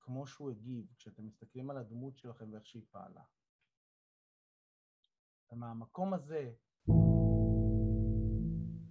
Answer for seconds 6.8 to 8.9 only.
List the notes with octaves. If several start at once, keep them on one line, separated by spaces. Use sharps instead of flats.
G1 A2 D3 E3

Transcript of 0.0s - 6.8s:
כמו שהוא הגיב, כשאתם מסתכלים על הדמות שלכם ואיך שהיא פעלה. ומהמקום הזה,